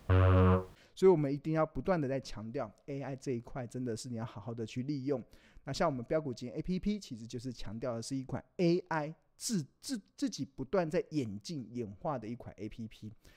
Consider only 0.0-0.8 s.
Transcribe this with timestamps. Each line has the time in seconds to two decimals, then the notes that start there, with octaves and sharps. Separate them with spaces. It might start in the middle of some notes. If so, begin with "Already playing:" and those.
0.09 F#2